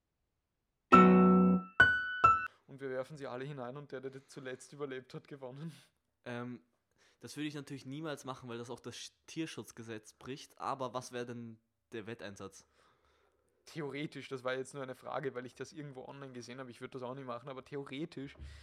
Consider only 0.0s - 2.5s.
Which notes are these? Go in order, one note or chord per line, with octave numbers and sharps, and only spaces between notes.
F#2 F#3 B3 F#4 E6
F#6
E6